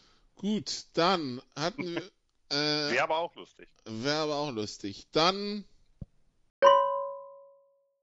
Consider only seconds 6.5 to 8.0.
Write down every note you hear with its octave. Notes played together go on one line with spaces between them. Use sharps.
C#5 B5 C6